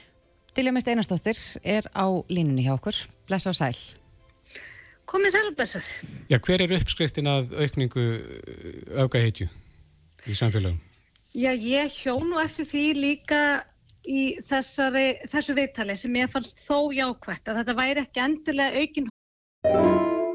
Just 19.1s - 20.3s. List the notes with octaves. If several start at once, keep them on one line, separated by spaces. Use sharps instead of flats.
E4 F4 A4 D#5 G5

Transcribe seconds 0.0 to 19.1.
Diljanir Steinarstóttir er á línunni hjá okkur. Blessa og sæl komið selvblessað. Já, hver er uppskriftin að aukningu aukaheitju uh, í samfélagum? Já, ég hjó nú eftir því líka í þessari, þessu viðtali sem ég fannst þó jákvæmt að þetta væri ekki endilega aukin